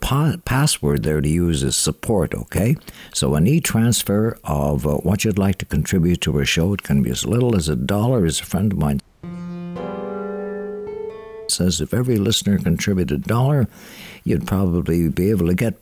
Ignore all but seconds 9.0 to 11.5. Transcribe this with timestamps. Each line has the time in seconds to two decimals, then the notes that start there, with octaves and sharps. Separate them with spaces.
9.23 F3
9.76 G3 A#3 B3 G#4 C5
10.87 A4
11.10 A3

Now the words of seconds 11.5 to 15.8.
says, if every listener contributed a dollar, you'd probably be able to get